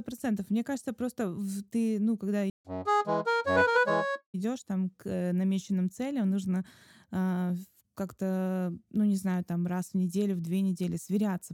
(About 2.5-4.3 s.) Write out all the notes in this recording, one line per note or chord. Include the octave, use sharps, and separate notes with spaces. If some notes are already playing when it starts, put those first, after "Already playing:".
F#2
G#4
E3 G#3
A#4
F#2 C#5
B4
A#4
B4
E3 G#3 C#5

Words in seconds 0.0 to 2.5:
процентов. Мне кажется, просто ты, ну, когда